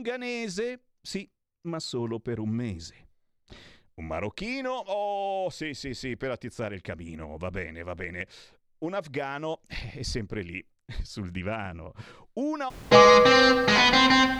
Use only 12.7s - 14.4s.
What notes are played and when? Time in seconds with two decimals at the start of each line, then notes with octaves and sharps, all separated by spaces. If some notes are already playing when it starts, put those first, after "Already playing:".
12.92 G#3 B4 D#5 G#5 D6
13.25 C4
13.68 G#3
13.76 B3
13.93 C4
14.10 C4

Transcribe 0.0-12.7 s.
ganese, sì, ma solo per un mese. Un marocchino? Oh, sì, sì, sì, per attizzare il camino. Va bene, va bene. Un afgano è sempre lì, sul divano. Una